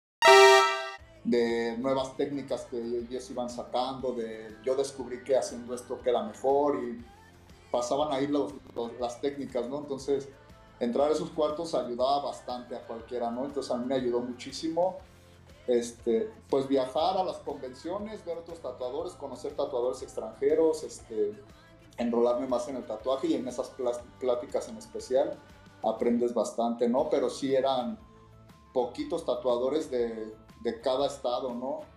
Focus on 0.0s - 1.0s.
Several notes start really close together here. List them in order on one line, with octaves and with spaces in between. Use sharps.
A#5 E5 G4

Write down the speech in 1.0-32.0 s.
de nuevas técnicas que ellos iban sacando, de yo descubrí que haciendo esto queda mejor y pasaban ahí las técnicas, ¿no? Entonces, entrar a esos cuartos ayudaba bastante a cualquiera, ¿no? Entonces a mí me ayudó muchísimo, este, pues viajar a las convenciones, ver otros tatuadores, conocer tatuadores extranjeros, este, enrolarme más en el tatuaje y en esas pláticas en especial aprendes bastante, ¿no? Pero sí eran poquitos tatuadores de, de cada estado, ¿no?